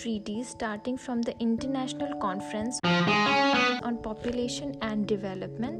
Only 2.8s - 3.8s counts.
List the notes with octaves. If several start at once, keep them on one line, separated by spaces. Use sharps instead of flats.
F3
G#3
C#4
B3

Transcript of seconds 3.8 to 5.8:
on Population and Development,